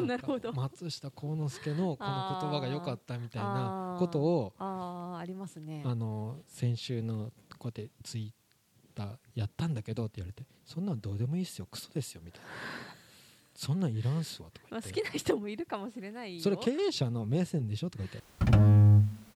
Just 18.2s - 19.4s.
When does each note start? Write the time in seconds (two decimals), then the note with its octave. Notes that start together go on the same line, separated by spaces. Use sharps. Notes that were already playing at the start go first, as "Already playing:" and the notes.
18.41 G#2
18.47 B2
18.53 G#2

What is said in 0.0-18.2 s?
松下幸之助のこの言葉が良かったみたいなことをありますね。あの先週のこうやってツイッターやったんだけどって言われてそんなんどうでもいいっすよ。クソですよみたいなそんなんいらんっすわとかまあ、好きな人もいるかもしれないよ。それ経営者の目線でしょとか言って。